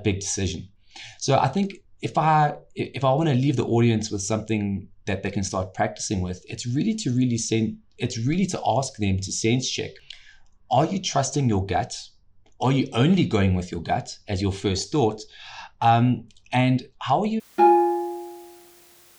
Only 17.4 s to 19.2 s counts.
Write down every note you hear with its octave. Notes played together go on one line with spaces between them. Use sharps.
F4 G#5